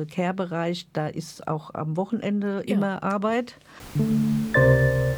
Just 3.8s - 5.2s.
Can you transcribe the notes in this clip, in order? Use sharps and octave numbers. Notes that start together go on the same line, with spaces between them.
D3 A3
C#2 C3 A#4 C5 D5 A6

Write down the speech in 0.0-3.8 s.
äh, Care-Bereich, da ist auch am Wochenende ja. immer Arbeit.